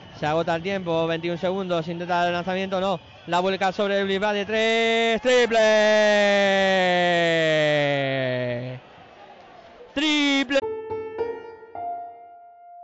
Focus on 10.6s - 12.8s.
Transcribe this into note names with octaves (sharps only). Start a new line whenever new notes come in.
A4
A4
A#4
F5